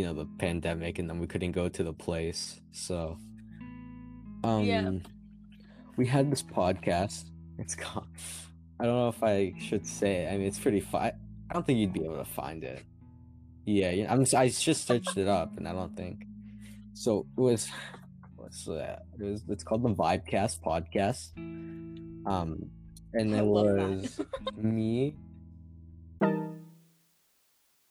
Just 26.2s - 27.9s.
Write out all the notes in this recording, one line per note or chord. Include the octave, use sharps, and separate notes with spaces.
E3 G3 D#4 A#4 D#5 A5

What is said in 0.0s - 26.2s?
know the pandemic, and then we couldn't go to the place. So, um, Yeah. we had this podcast. It's called. I don't know if I should say it. I mean, it's pretty fun. I don't think you'd be able to find it. Yeah, yeah. I'm. I just searched it up, and I don't think. So it was. What's that? It was. It's called the Vibecast podcast. Um, and it was me